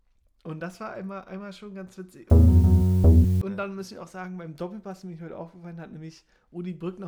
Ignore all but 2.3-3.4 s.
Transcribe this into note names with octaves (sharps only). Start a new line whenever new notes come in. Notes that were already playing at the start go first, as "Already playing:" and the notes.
E2 A2
F#2
F#2
E2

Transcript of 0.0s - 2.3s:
Und das war einmal, einmal schon ganz witzig.